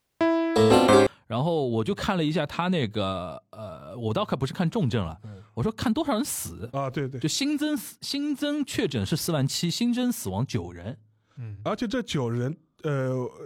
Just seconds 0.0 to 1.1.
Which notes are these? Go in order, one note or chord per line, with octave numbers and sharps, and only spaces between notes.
E4
A2 A#3
B2 C4 D4 F4
G#2 C#4 G4 C5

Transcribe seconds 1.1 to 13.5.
然后我就看了一下他那个呃，我倒可不是看重症了，我说看多少人死，啊，对对就，新增新增确诊是四万七，新增死亡九人，嗯而且这九人，呃，